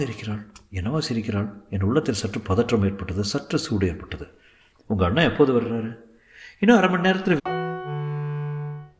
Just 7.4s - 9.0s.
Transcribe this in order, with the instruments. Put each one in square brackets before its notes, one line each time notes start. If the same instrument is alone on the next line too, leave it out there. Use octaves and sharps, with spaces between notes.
[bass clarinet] E3 [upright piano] F#4
[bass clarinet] D3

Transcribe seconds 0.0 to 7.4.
இருக்கிறாள்? என்னவா சிரிக்கிறாள்? என் உள்ளத்தில் சற்று பதற்றம் ஏற்பட்டது சற்று சூடு ஏற்பட்டது. உங்கள் அண்ணன் எப்போது வர்றாரு? இன்னும் அரை மணி நேரத்தில்